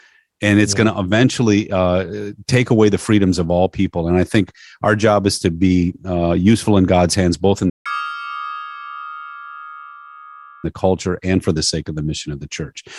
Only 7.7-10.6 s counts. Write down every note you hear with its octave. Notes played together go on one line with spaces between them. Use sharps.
D6 D#6 F6 G#6 C#7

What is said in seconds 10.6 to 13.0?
the culture and for the sake of the mission of the church.